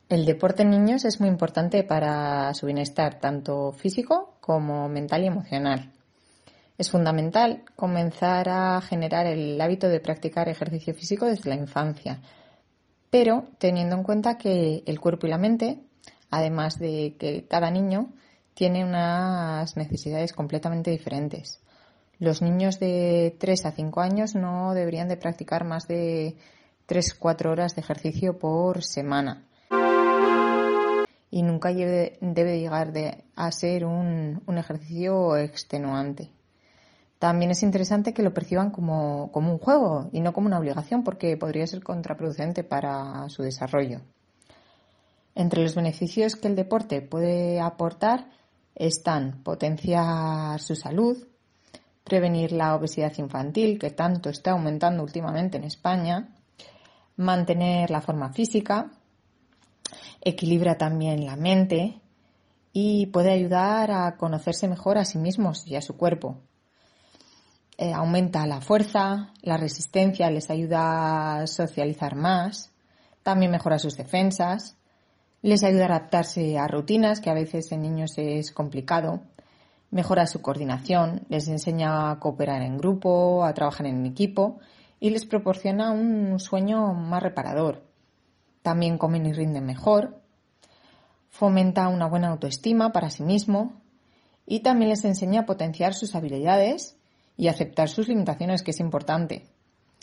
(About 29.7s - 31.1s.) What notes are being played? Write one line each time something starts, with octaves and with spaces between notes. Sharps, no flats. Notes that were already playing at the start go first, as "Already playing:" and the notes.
Already playing: A#3 F4 G4 C5
G4
G#4